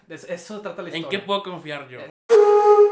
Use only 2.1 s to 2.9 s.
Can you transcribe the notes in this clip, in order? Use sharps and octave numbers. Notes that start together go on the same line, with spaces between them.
A#4
G#4